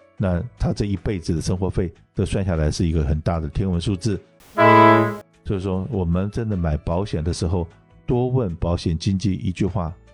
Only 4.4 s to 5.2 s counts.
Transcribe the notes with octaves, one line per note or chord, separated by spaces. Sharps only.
A2 G#3 E4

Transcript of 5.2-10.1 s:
所以说，我们真的买保险的时候，多问保险经纪一句话：